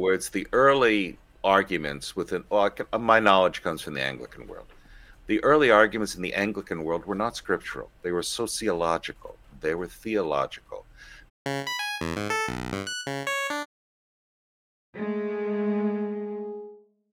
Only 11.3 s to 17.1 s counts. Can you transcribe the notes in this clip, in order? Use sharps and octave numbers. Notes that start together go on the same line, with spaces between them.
C#3
B5
G#5
E2
G#2
A4
B1
G2
F#6
C#3
C#5
D4
G#3 A3 G#4